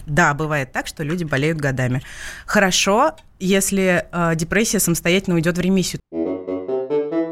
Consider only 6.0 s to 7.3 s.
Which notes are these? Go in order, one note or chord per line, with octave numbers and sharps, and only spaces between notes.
E2
F#2
F#2
C3
D3
E3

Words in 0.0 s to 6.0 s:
Да, бывает так, что люди болеют годами. Хорошо, если э, депрессия самостоятельно уйдет в ремиссию.